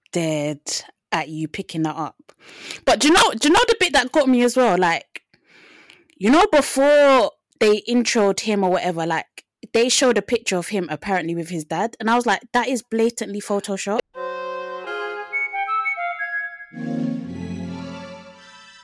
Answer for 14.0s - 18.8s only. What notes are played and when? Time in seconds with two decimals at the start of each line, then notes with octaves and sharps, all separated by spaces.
14.16 F#3 C5
14.87 F4 G#4
15.33 C#7
15.53 G5
15.67 E6
15.85 C#7
15.97 F5
16.19 G#6
16.70 D#3 F3 A#3 C4 F4 C#5
17.22 F#2 C3 F3 A3 G#5 B6
17.62 C#5 A5 B5 D6 E6 F6
18.32 B5 E6 G6 A6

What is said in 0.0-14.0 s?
dead at you picking that up. But do you know do you know the bit that got me as well? Like you know before they introed him or whatever, like they showed a picture of him apparently with his dad, and I was like, that is blatantly Photoshop.